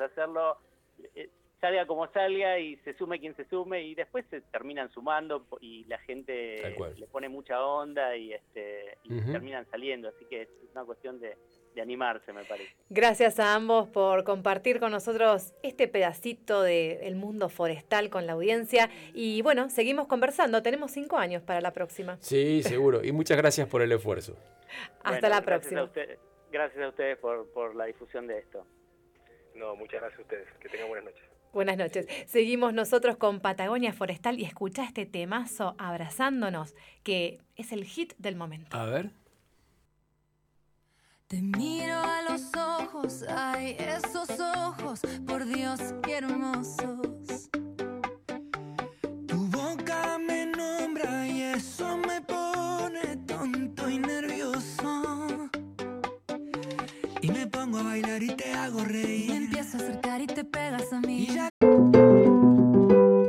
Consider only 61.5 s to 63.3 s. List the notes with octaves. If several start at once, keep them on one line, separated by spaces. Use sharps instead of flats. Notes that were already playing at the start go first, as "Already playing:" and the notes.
B3 A4 C5
B2
B2 A4 C5
G3
B3
B2
B2
G3
G3 B4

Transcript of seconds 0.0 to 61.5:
hacerlo eh, salga como salga y se sume quien se sume y después se terminan sumando y la gente le pone mucha onda y este y uh -huh. terminan saliendo, así que es una cuestión de, de, animarse, me parece. Gracias a ambos por compartir con nosotros este pedacito del de mundo forestal con la audiencia y bueno, seguimos conversando, tenemos cinco años para la próxima. Sí, seguro, y muchas gracias por el esfuerzo. Hasta bueno, la próxima. A usted, gracias a ustedes por, por la difusión de esto. No, muchas gracias a ustedes. Que tengan buenas noches. Buenas noches. Seguimos nosotros con Patagonia Forestal y escucha este temazo Abrazándonos, que es el hit del momento. A ver. Te miro a los ojos, ay, esos ojos, por Dios, qué hermosos. Tu boca me nombra y eso me pongo a bailar y te hago reír. Me empiezo a acercar y te pegas a mí. Y ya